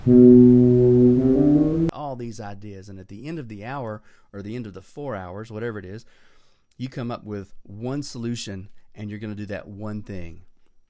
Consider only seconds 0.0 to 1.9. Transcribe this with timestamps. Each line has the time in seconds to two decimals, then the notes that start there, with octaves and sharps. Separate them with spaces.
0.06 B2
1.16 C3
1.35 D3
1.55 D#3
1.73 E3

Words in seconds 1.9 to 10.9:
all these ideas and at the end of the hour or the end of the 4 hours, whatever it is, you come up with one solution and you're going to do that one thing